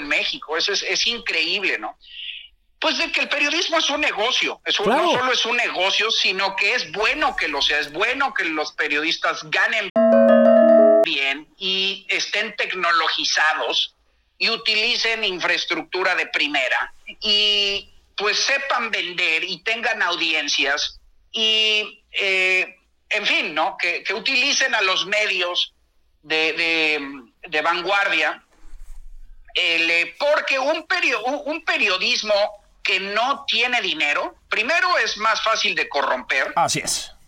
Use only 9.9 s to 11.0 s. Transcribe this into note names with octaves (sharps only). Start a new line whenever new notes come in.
A#3 E5
A#3 C#5
A#3 D#5
A#3 E5
D#5
D#4
E5
G#4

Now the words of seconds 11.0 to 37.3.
bien y estén tecnologizados y utilicen infraestructura de primera y pues sepan vender y tengan audiencias y eh, en fin, ¿no? Que, que utilicen a los medios de, de, de vanguardia, eh, porque un, perio, un, periodismo que no tiene dinero, primero es más fácil de corromper. Así es.